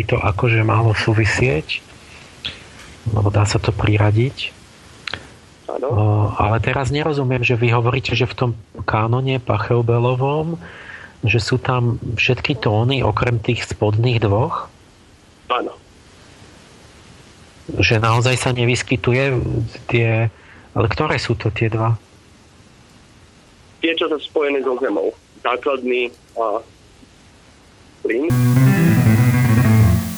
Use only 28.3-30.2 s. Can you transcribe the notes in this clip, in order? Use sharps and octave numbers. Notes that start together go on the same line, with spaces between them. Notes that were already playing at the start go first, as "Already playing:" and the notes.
Already playing: B2
C3
G3
E3
A2
B2
A2
B2
B2
B2
A2
B2
A2
F2